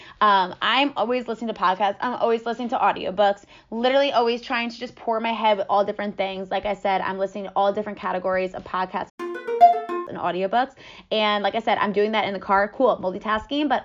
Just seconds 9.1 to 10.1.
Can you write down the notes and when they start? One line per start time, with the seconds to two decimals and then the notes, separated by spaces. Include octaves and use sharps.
9.19 F4
9.34 B4
9.47 A#4
9.61 F5
9.73 A4
9.89 F4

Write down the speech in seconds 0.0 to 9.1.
Um, I'm always listening to podcasts. I'm always listening to audiobooks. Literally always trying to just pour my head with all different things. Like I said, I'm listening to all different categories of podcasts